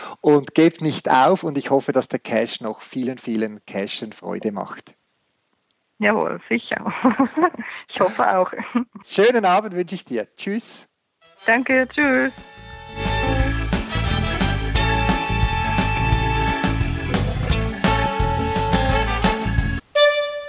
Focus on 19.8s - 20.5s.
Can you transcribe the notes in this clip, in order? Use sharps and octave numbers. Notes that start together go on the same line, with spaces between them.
D5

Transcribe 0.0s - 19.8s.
und gebt nicht auf und ich hoffe, dass der Cache noch vielen, vielen Cachen Freude macht. Jawohl, sicher. ich hoffe auch. Schönen Abend wünsche ich dir. Tschüss. Danke, tschüss.